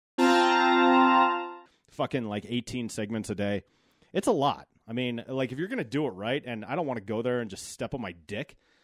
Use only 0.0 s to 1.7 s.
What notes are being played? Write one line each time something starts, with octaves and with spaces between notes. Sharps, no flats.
C4 F4 A5 A#5